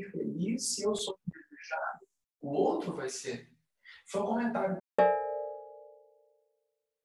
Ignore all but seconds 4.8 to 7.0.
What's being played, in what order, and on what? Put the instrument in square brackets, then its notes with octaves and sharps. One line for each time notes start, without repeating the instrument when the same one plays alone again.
[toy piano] A4 A#4 C5 D5 E5 G#5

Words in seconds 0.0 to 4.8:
infeliz, se eu sou indesejado, o outro vai ser. Foi um comentário